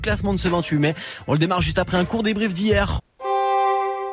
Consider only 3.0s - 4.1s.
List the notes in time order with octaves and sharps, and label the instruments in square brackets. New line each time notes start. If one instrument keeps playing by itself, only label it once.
[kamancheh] G4 C5